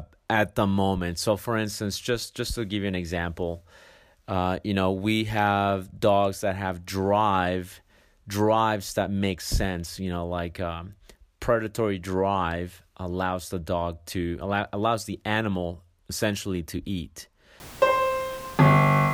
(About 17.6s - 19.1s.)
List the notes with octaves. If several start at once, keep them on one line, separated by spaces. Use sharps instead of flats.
C5
G1